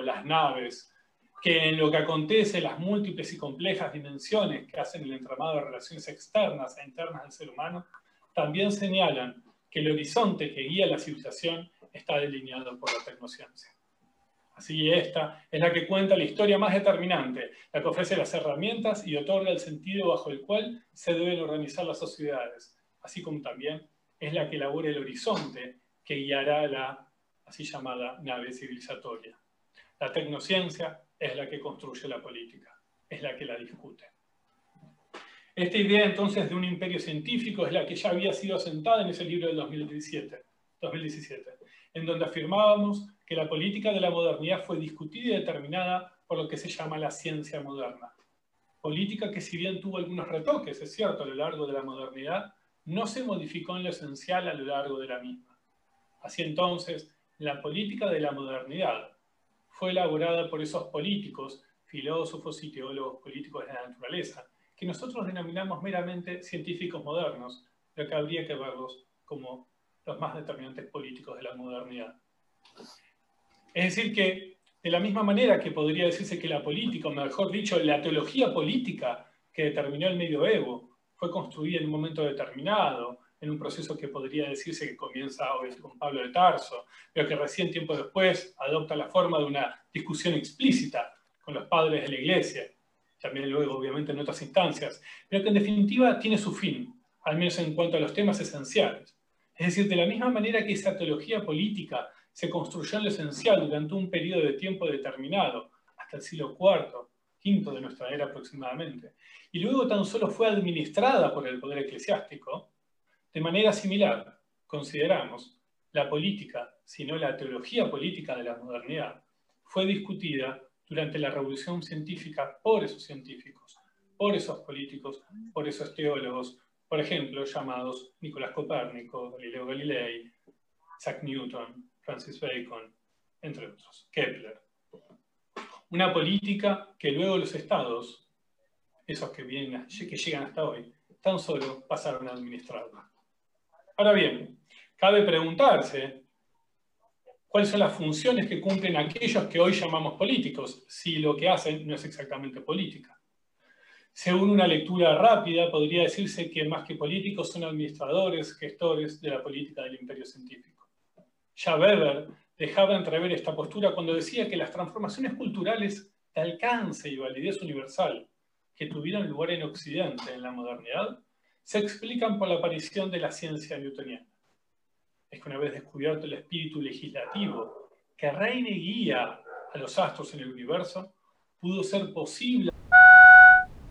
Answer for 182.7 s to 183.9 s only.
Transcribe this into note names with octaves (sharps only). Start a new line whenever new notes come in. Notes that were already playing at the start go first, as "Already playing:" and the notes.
F#5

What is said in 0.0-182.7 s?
las naves, que en lo que acontece, las múltiples y complejas dimensiones que hacen el entramado de relaciones externas e internas del ser humano, también señalan que el horizonte que guía la civilización está delineado por la tecnociencia. Así esta es la que cuenta la historia más determinante, la que ofrece las herramientas y otorga el sentido bajo el cual se deben organizar las sociedades, así como también es la que elabora el horizonte que guiará la así llamada nave civilizatoria. La tecnociencia es la que construye la política, es la que la discute. Esta idea entonces de un imperio científico es la que ya había sido asentada en ese libro del 2017, 2017 en donde afirmábamos que la política de la modernidad fue discutida y determinada por lo que se llama la ciencia moderna. Política que si bien tuvo algunos retoques, es cierto, a lo largo de la modernidad, no se modificó en lo esencial a lo largo de la misma. Así entonces, la política de la modernidad fue elaborada por esos políticos, filósofos y teólogos políticos de la naturaleza, que nosotros denominamos meramente científicos modernos, lo que habría que verlos como los más determinantes políticos de la modernidad. Es decir, que de la misma manera que podría decirse que la política, o mejor dicho, la teología política que determinó el medioevo, fue construida en un momento determinado, en un proceso que podría decirse que comienza con Pablo de Tarso, pero que recién tiempo después adopta la forma de una discusión explícita con los padres de la Iglesia, también luego obviamente en otras instancias, pero que en definitiva tiene su fin, al menos en cuanto a los temas esenciales. Es decir, de la misma manera que esa teología política se construyó en lo esencial durante un periodo de tiempo determinado, hasta el siglo IV, V de nuestra era aproximadamente, y luego tan solo fue administrada por el poder eclesiástico, de manera similar, consideramos, la política, sino la teología política de la modernidad, fue discutida durante la revolución científica por esos científicos, por esos políticos, por esos teólogos, por ejemplo, llamados Nicolás Copérnico, Galileo Galilei, Isaac Newton, Francis Bacon, entre otros, Kepler. Una política que luego los estados, esos que, vienen, llegan hasta hoy, tan solo pasaron a administrarla. Ahora bien, cabe preguntarse cuáles son las funciones que cumplen aquellos que hoy llamamos políticos, si lo que hacen no es exactamente política. Según una lectura rápida, podría decirse que más que políticos son administradores, gestores de la política del imperio científico. Ya Weber dejaba entrever esta postura cuando decía que las transformaciones culturales de alcance y validez universal que tuvieron lugar en Occidente en la modernidad se explican por la aparición de la ciencia newtoniana. Es que una vez descubierto el espíritu legislativo que reina guía a los astros en el universo, pudo ser posible